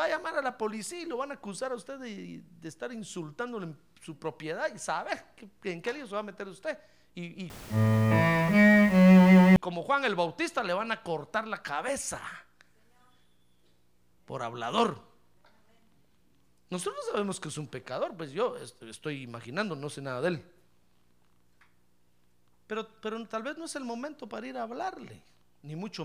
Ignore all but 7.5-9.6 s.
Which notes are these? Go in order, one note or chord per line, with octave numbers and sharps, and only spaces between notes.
A2
E3
G#3
F#3